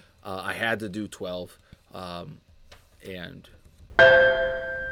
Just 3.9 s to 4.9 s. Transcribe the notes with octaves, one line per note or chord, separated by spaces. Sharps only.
C5 E5 G6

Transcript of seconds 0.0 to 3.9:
uh, I had to do 12, um, and